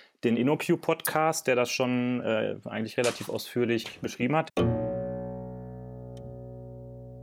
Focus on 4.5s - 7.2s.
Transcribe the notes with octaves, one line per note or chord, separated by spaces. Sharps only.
B1 F2 A#2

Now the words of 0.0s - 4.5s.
den InnoQ-Podcast, der das schon eigentlich relativ ausführlich beschrieben hat.